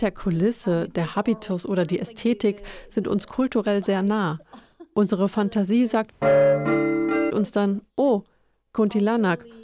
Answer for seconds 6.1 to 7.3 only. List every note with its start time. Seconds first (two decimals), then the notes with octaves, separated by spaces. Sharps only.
6.22 D3 A3 D4 A4 C#5
6.65 A3 D4 E4 A4
7.09 D4 A4 D5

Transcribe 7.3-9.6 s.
uns dann, oh, Kuntilanak,